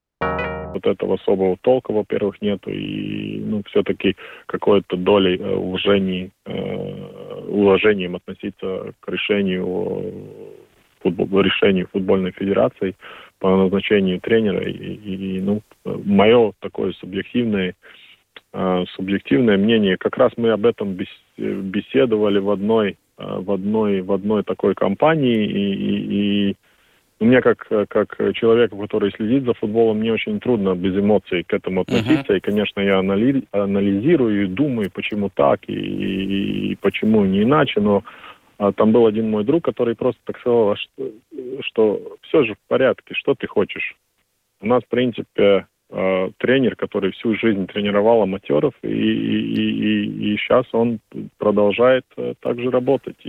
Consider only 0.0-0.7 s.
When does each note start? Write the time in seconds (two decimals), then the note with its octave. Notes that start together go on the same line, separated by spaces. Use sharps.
0.21 D#2 C#3 F#3 A#4
0.39 B4
0.44 A#4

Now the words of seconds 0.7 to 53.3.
вот этого особого толка, во-первых, нету, и ну, все-таки какой-то долей э, уважения, э, уважением относиться к решению футбол, решению футбольной федерации по назначению тренера. И, и ну, мое такое субъективное, э, субъективное мнение, как раз мы об этом беседовали в одной, э, в одной, в одной такой компании, и, и, и у меня как, как человека, который следит за футболом, мне очень трудно без эмоций к этому относиться. Uh-huh. И, конечно, я анали, анализирую и думаю, почему так и, и, и почему не иначе. Но там был один мой друг, который просто так сказал, «А что, что все же в порядке, что ты хочешь. У нас, в принципе, э, тренер, который всю жизнь тренировал аматеров, и, и, и, и сейчас он продолжает э, также работать. И,